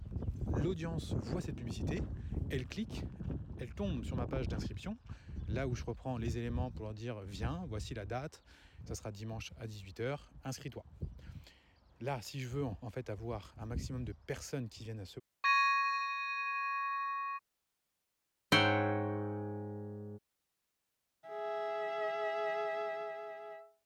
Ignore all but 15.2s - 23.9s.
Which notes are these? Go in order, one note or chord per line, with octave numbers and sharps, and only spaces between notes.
C#6 G#6 A#6 D#7
G#2 C#5 E5 F#5 G5 C6
G#4 E5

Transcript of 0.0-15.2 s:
L'audience voit cette publicité, elle clique, elle tombe sur ma page d'inscription, là où je reprends les éléments pour leur dire viens, voici la date, ça sera dimanche à 18h, inscris-toi. Là, si je veux en fait avoir un maximum de personnes qui viennent à ce